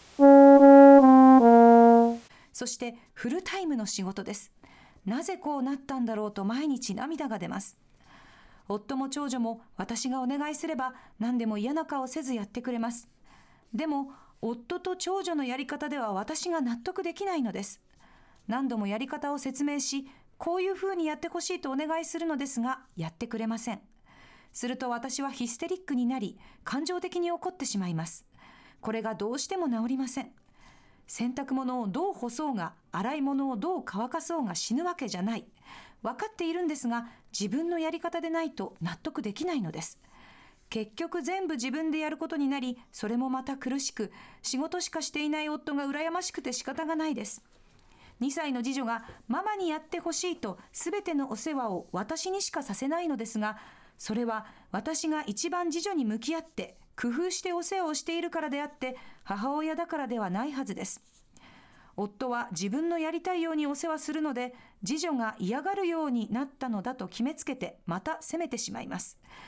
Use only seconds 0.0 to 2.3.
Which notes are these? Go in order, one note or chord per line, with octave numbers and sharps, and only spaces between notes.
C#4
C#4
C4
A#3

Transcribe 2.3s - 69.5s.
そしてフルタイムの仕事です。なぜこうなったんだろうと毎日涙が出ます。夫も長女も私がお願いすれば何でも嫌な顔せずやってくれます。でも夫と長女のやり方では私が納得できないのです。何度もやり方を説明しこういうふうにやってほしいとお願いするのですがやってくれません。すると私はヒステリックになり感情的に怒ってしまいます。これがどうしても治りません。洗濯物をどう干そうが洗い物をどう乾かそうが死ぬわけじゃない。分かっているんですが自分のやり方でないと納得できないのです。結局全部自分でやることになりそれもまた苦しく仕事しかしていない夫が羨ましくて仕方がないです。2歳の次女がママにやってほしいと全てのお世話を私にしかさせないのですが それは私が一番次女に向き合って工夫してお世話をしているからであって母親だからではないはずです。夫は自分のやりたいようにお世話するので次女が嫌がるようになったのだと決めつけてまた責めてしまいます。